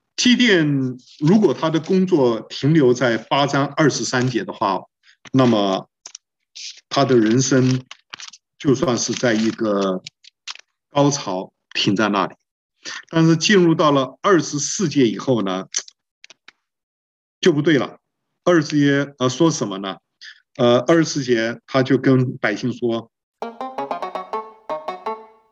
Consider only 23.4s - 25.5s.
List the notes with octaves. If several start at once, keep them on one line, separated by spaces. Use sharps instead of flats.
A#3
C4
C#3 C#4
F3 F4
F#3 F#4
F#3 F#4
A3 A4
D#3 D#4
F#3 F#4
A3 A4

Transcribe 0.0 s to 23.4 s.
基甸如果他的工作停留在八章二十三节的话，那么他的人生就算是在一个高潮停在那里。但是进入到了二十四节以后呢，就不对了。二十四节呃说什么呢？呃，二十四节他就跟百姓说